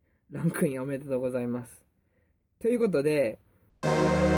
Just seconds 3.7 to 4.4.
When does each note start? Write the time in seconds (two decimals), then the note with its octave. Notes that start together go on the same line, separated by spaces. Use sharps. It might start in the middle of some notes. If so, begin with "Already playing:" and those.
3.83 D#2 D#3 F#3 C5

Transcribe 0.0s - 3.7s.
ランクインおめでとうございます。ということで、